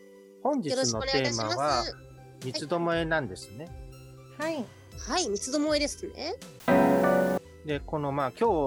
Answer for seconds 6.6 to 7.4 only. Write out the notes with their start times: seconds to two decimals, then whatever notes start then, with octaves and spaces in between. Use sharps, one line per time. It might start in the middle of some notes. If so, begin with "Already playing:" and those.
6.68 C#2 C#3 F#3 B3 E5 G5
7.04 D5 F#5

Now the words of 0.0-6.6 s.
本日のテーマはす。三つどもえなんですね。はい。はい、三つどもえですね。